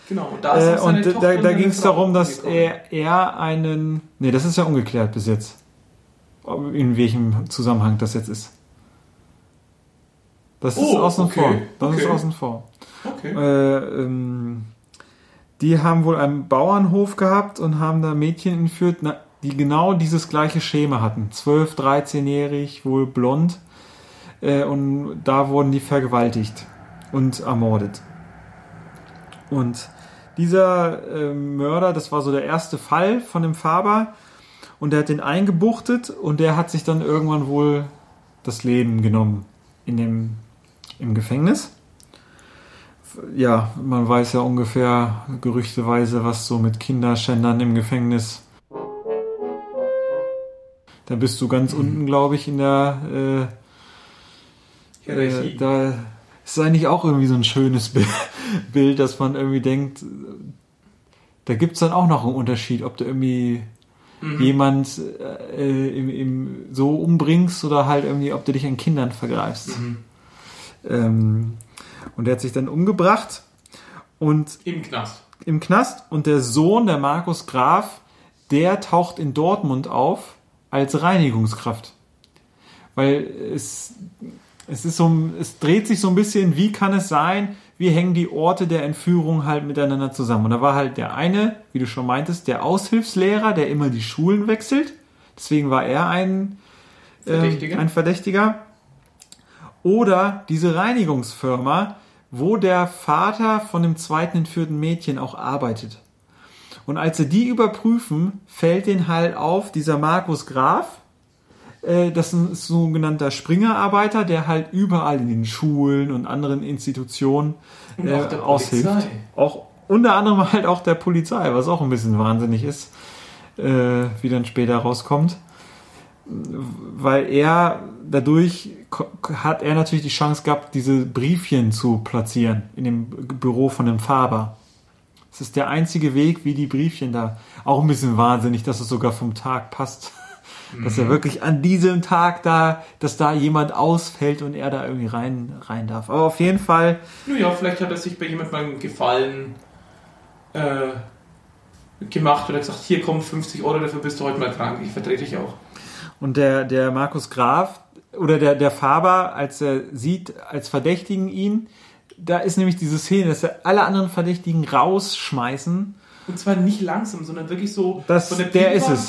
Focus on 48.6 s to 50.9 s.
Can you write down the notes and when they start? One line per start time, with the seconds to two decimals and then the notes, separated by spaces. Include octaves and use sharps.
48.71 C3 D#3 F#3 G#4
49.05 D3 F#3 A3 A4
49.39 A2 F#3 B3 G#4
49.73 B2 G3 B3 C5
50.07 C#3 E3